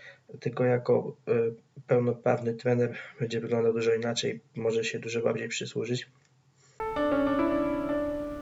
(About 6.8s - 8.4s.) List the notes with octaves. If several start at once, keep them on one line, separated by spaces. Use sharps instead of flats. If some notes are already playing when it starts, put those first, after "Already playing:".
Already playing: A4
D4
C#4
D4
E4
D4
D4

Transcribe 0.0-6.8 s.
tylko jako e, pełnoprawny trener będzie wyglądał dużo inaczej, może się dużo bardziej przysłużyć.